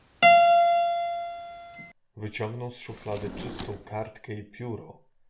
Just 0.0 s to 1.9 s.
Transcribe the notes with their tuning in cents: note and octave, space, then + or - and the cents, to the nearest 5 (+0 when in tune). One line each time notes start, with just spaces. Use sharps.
F5 -25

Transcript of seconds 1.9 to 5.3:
Wyciągnął z szuflady czystą kartkę i pióro,